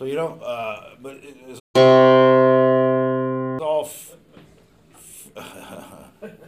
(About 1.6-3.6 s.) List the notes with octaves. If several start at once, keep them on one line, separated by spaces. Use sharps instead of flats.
C3 C#6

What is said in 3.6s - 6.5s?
all f- f-